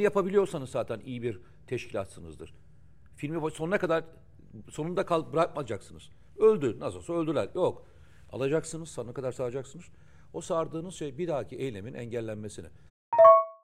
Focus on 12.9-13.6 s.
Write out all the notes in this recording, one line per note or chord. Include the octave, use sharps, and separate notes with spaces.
A#5
E5
C#6